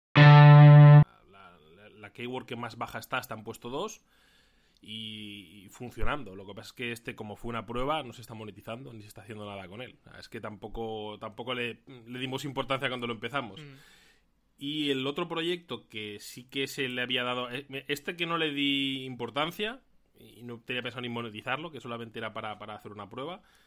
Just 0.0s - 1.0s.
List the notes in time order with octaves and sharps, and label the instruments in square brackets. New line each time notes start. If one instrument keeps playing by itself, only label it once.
[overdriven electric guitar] D3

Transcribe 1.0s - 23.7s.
La, keyword que más baja está está en puesto 2 y, funcionando. Lo que pasa es que este, como fue una prueba, no se está monetizando ni se está haciendo nada con él. es que tampoco, tampoco le, dimos importancia cuando lo empezamos. Mm. Y el otro proyecto que sí que se le había dado. Eh, este que no le di importancia y no tenía pensado ni monetizarlo, que solamente era para, para hacer una prueba